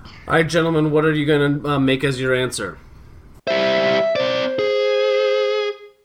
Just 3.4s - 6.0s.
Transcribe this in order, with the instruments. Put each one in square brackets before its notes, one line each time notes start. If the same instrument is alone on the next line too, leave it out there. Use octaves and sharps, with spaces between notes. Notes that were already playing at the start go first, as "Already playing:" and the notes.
[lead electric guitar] G3 C5 [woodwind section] E5
[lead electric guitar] C4 D5 [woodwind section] C5
[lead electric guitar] G#4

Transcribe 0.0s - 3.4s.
All right, gentlemen, what are you going to uh, make as your answer?